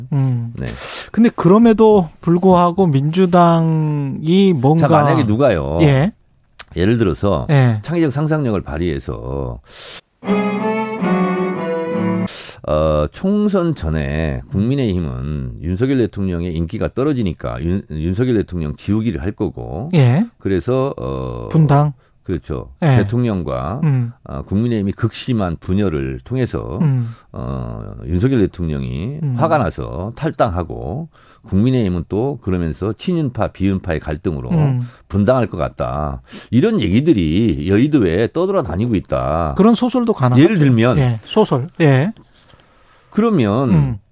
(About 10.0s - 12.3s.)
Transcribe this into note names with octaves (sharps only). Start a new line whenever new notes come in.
C3 G3 G#3 G#4
A3 A4
F3 F#3 G#3 D4 F#4
E3 B4
A2 E3 F#3 A3